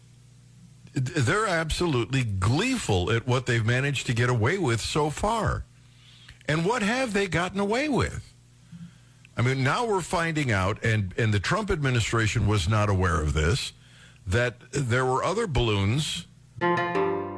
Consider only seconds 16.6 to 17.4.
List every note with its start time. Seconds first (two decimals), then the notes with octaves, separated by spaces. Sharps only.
16.61 F3 F4
16.77 F3 F4
16.95 G2 G3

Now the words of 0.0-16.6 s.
They're absolutely gleeful at what they've managed to get away with so far. And what have they gotten away with? I mean, now we're finding out, and, and the Trump administration was not aware of this, that there were other balloons